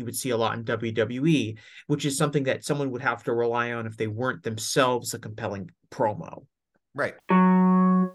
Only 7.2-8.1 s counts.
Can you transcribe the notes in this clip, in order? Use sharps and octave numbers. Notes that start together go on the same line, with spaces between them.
F#3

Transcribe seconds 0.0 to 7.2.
you would see a lot in WWE, which is something that someone would have to rely on if they weren't themselves a compelling promo. Right.